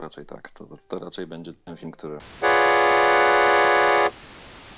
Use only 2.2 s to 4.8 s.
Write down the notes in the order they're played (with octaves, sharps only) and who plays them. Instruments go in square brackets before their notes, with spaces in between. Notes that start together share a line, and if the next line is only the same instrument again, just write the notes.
[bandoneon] F4 G#4 B4 C#5 D5 F#5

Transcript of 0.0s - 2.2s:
raczej tak. To, to raczej będzie ten film, który